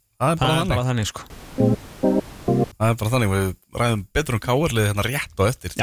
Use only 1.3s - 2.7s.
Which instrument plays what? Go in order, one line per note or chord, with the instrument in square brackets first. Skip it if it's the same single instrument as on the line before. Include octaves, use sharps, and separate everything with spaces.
[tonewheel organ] A#2 G#3 C4
G3 C4 D#4
C3 G3 A#3 F4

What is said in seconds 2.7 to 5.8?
Það er bara þannig, við ræðum betur um káarlið hérna rétt á eftir Já.